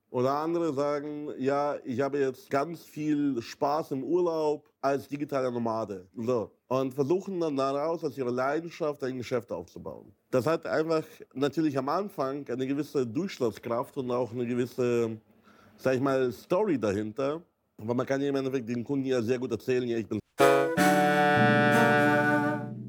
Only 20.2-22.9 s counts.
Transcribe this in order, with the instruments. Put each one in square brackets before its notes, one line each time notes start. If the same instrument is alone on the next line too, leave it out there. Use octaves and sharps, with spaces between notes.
[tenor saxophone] C#3 [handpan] E4 [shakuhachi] B4
[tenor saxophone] D3 [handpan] F#3 D4 D#4 [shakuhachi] F#5
[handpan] B2 G#3 A3
[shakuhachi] A#3
D4